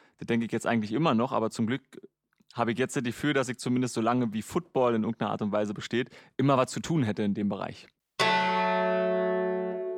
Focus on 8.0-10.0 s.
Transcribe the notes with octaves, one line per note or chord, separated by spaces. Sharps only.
F#3 A3